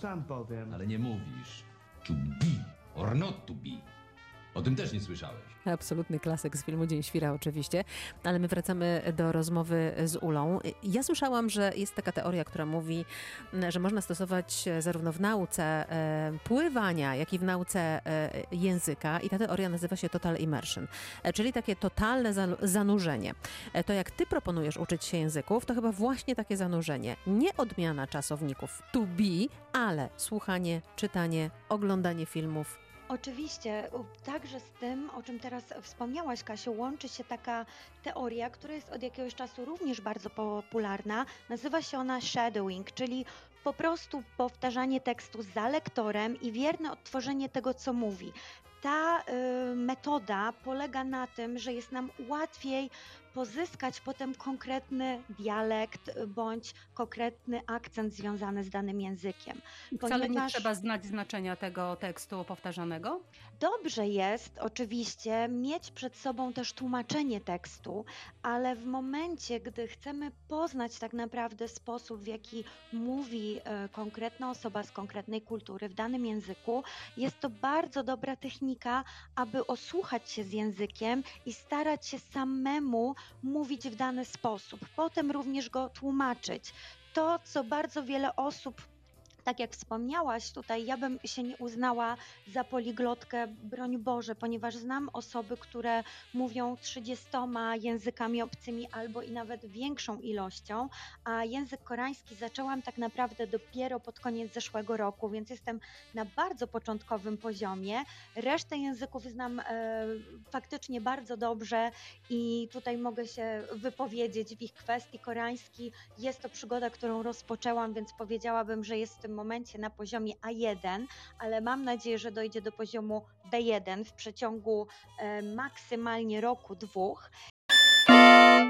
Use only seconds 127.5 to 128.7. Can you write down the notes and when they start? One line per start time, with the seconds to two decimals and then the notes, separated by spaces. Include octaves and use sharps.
127.70 A6
128.09 B3 F4 A4 D5 D#5 F5